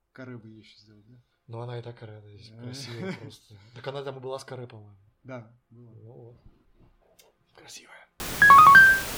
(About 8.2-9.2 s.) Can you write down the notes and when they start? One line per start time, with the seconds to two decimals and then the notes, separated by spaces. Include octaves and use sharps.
8.42 G#6
8.50 C#6
8.58 D#6
8.67 C#6
8.75 G6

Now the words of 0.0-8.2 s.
Каре бы ей еще сделать, да? Ну она и так рада здесь, Да. красивая просто. Так она там и была с каре, по-моему. Да, было. Ну вот. Красивая.